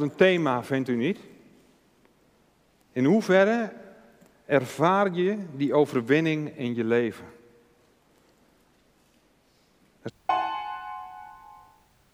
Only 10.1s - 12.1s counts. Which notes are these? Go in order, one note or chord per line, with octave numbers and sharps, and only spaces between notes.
F#5 G#5 A5 C6